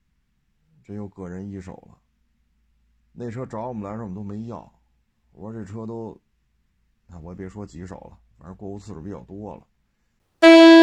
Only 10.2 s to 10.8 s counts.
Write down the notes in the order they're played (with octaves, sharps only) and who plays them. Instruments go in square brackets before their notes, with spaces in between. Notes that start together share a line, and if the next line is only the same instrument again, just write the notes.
[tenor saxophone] E4